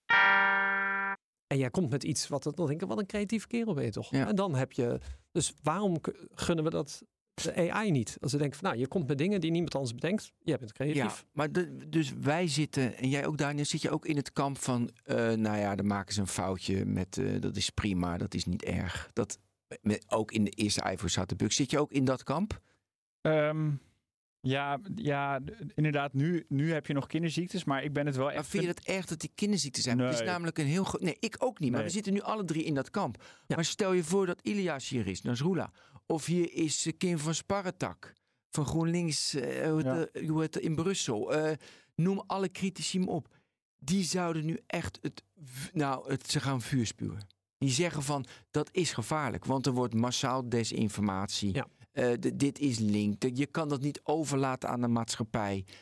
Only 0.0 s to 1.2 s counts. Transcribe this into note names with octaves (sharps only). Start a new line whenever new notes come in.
G3 A#4